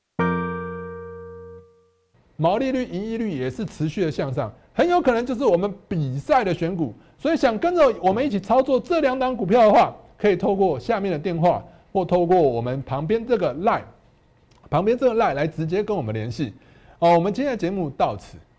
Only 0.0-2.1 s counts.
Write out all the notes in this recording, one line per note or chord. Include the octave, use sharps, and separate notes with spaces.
F2 A#4 D6 G6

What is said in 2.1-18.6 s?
毛利率、盈利率也是持续的向上，很有可能就是我们比赛的选股。所以想跟着我们一起操作这两档股票的话，可以透过下面的电话，或透过我们旁边这个 line，旁边这个 line 来直接跟我们联系。哦，我们今天的节目到此，